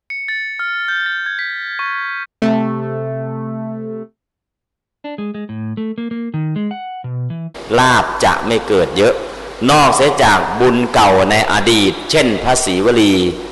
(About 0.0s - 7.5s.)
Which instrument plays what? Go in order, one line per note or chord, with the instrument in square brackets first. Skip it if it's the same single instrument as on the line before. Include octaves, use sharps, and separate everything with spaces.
[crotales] C#7
A6
F6
G6
A6
G#6
B6
C#6
[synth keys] C3 A3
[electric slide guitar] D4
G#3
G#3
A2
A3
A#3
A#3
D#3
G#3
F#5
B2
E3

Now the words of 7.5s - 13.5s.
ลาบจะไม่เกิดเยอะนอกเสียจากบุญเก่าในอดีต เช่นพระศรีวลี